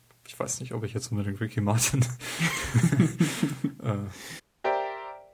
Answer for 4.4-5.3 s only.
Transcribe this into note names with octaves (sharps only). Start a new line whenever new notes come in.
G4 A#4 C5 D5 E5 G5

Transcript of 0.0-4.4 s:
ich weiß nicht, ob ich jetzt unbedingt Ricky Martin äh,